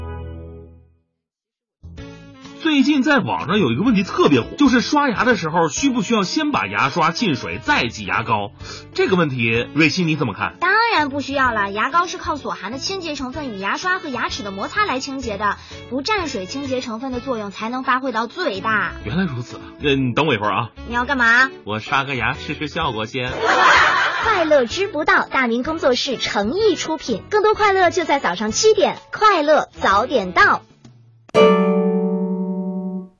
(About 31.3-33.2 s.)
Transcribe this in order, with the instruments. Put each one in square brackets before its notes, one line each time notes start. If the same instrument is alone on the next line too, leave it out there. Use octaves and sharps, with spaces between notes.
[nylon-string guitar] F#3 G3 A4 D5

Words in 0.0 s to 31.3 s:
最近在网上有一个问题特别火，就是刷牙的时候需不需要先把牙刷浸水再挤牙膏？这个问题，瑞希你怎么看？当然不需要了，牙膏是靠所含的清洁成分与牙刷和牙齿的摩擦来清洁的，不蘸水，清洁成分的作用才能发挥到最大。原来如此，那你等我一会儿啊。你要干嘛？我刷个牙试试效果先。快乐知不道，大明工作室诚意出品，更多快乐就在早上七点，快乐早点到。